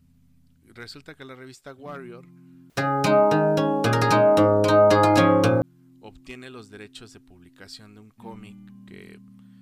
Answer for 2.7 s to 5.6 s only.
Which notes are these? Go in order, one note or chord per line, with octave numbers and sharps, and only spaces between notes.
C#3 G#4
G#3 D#4
D#3
C#4
A#2 G#4
A#4
G#4
G#3 D#4
G#2
G#3 D#4
G#2 G#4
F4
F3 C#4 G#4
A#2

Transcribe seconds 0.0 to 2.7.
Resulta que la revista Warrior